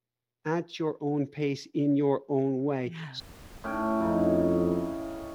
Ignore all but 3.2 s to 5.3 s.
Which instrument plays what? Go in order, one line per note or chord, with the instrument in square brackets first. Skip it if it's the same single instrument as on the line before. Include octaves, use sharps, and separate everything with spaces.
[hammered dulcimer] A2 C#4 G5
[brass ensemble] F2 [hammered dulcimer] C#3 D#4